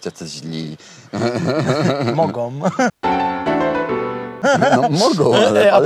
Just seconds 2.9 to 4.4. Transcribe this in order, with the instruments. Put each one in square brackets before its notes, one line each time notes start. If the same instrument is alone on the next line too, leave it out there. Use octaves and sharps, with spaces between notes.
[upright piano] F#2 F#3 C4 F#4 A4 [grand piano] A5
[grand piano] G5
A5
[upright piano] E3 A3 D4 F#4 A4 [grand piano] E5
[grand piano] C5
B4
[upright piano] B2 G3 B3 [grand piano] A4